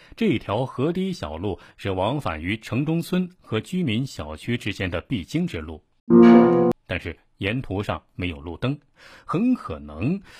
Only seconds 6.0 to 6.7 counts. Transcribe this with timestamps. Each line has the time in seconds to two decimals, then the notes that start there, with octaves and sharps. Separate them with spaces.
6.10 F3 A#3
6.34 B3